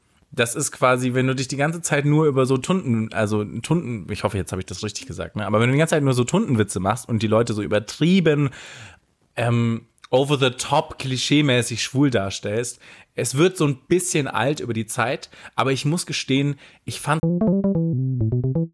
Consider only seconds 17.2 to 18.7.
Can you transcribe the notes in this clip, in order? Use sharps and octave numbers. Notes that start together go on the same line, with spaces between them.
E3
F3
A3
F3
G3
G3
E3
B2
C3
B2
A2
B2
C3
E3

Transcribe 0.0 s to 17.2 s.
Das ist quasi, wenn du dich die ganze Zeit nur über so Tunden, also Tunden, ich hoffe, jetzt habe ich das richtig gesagt, ne? aber wenn du die ganze Zeit nur so Tundenwitze machst und die Leute so übertrieben ähm, over the top klischeemäßig schwul darstellst. Es wird so ein bisschen alt über die Zeit, aber ich muss gestehen, ich fand